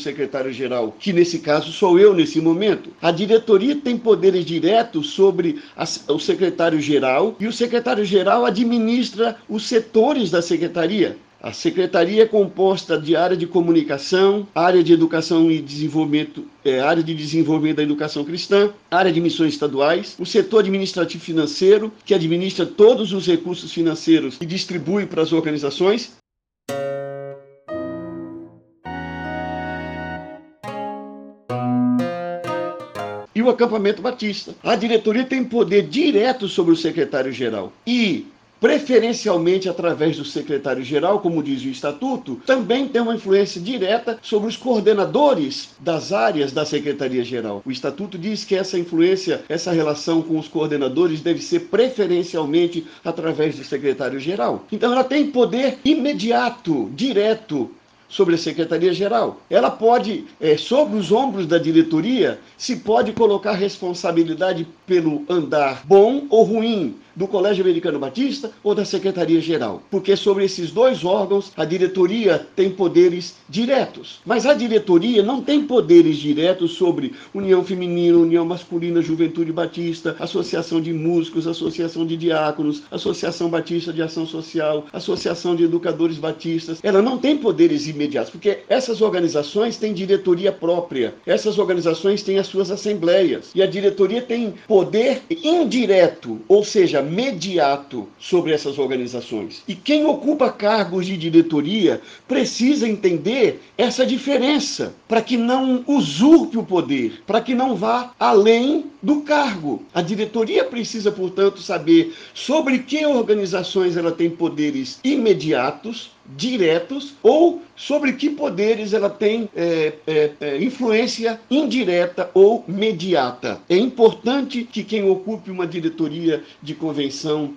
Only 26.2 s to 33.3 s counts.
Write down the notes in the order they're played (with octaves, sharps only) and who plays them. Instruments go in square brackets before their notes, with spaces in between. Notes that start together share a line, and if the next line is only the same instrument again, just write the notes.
[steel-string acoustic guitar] C#3
[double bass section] F2 A#2 [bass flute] E4 [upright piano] D#5
[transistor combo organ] E2 F#5 A#5 [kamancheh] C#4 F#4
[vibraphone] D#4 D#5
[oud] G#3 C#4
B2 B3 F#4
F3
F3 D#4
D4
G#2 F5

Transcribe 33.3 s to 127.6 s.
e o acampamento batista. A diretoria tem poder direto sobre o secretário-geral. E preferencialmente através do secretário-geral, como diz o estatuto, também tem uma influência direta sobre os coordenadores das áreas da secretaria-geral. O estatuto diz que essa influência, essa relação com os coordenadores deve ser preferencialmente através do secretário-geral. Então ela tem poder imediato, direto sobre a Secretaria-Geral. Ela pode, é, sobre os ombros da diretoria, se pode colocar responsabilidade pelo andar bom ou ruim do Colégio Americano Batista ou da Secretaria-Geral. Porque sobre esses dois órgãos, a diretoria tem poderes diretos. Mas a diretoria não tem poderes diretos sobre União Feminina, União Masculina, Juventude Batista, Associação de Músicos, Associação de Diáconos, Associação Batista de Ação Social, Associação de Educadores Batistas. Ela não tem poderes imediatos, porque essas organizações têm diretoria própria. Essas organizações têm as suas assembleias. E a diretoria tem poder indireto, ou seja, mediato sobre essas organizações. E quem ocupa cargos de diretoria precisa entender essa diferença para que não usurpe o poder, para que não vá além do cargo. A diretoria precisa, portanto, saber sobre que organizações ela tem poderes imediatos, diretos, ou sobre que poderes ela tem é, é, é, influência indireta ou mediata. É importante que quem ocupe uma diretoria de convenção